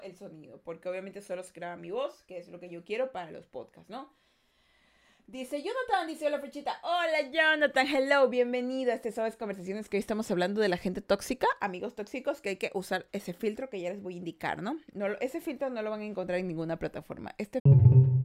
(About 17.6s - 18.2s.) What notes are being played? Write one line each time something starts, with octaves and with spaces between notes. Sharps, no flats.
C#3
B2
G2
B2
C3